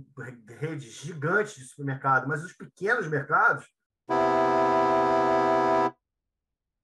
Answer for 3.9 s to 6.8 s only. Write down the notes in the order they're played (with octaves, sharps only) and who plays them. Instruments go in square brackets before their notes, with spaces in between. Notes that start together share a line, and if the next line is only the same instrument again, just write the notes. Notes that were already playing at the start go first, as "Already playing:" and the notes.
[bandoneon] C3 B3 E4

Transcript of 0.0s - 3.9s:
redes gigantes de supermercado, mas os pequenos mercados,